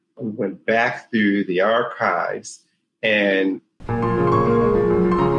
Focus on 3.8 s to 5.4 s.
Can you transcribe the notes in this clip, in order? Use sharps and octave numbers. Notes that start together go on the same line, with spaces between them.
A#2
F3 C6
C#3
C6
A#2 C#6
A#3 C6
G#3
F3
F#2
F3
C6
C#3 A#5